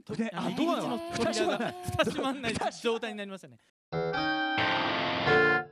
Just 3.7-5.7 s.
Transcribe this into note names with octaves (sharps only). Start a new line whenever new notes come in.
E2
C#4 D#4 G5
F2 A2
A#1 D3 F4 C#5